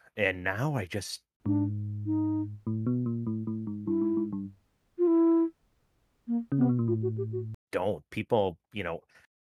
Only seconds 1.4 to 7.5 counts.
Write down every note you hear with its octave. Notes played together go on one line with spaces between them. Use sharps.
G#2 D4
D#4
A2
B2
A#2
A2
A2
G#2
G2 E4
G#2
G#2
G2
F4
E4
A#3
C#3
C3 B3
B2
A#2
A2 F4
F#4
G4
F#4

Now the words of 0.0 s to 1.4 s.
And now I just